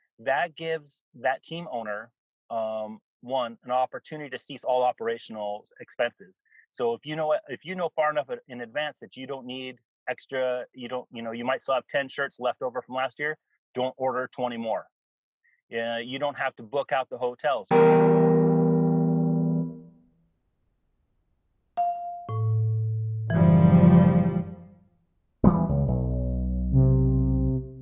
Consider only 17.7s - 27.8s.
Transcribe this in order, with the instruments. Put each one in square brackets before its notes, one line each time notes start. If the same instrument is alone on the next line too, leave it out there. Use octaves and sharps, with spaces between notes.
[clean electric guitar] E2 G3 A#4 G5
[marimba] F5
A2
[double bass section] F#1 F3 G3 [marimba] E3
[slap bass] E3 G3 B3
C#2
B1
[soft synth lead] C3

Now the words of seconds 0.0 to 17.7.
That gives that team owner um, one an opportunity to cease all operational expenses. So if you know if you know far enough in advance that you don't need extra, you don't, you know, you might still have ten shirts left over from last year. Don't order twenty more. Yeah, you don't have to book out the hotels.